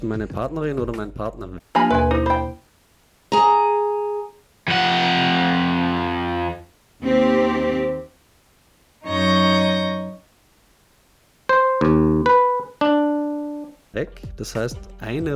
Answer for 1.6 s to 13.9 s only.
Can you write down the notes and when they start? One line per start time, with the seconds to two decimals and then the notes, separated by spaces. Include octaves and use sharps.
1.75 F3 A#3 D4 G4 G#5 B5
1.90 D#2 B2 B4 G#5
2.11 D#4 E4 C5
2.26 C5 G5 B5
3.32 G#4 A#5
4.68 F2 F#5
7.02 D#2 C4 G4
9.07 F#2 D#4 C#5 C#6 G6 A#6
11.49 C5
11.81 D#2
12.26 B4
12.81 D4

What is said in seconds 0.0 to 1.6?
meine Partnerin oder mein Partner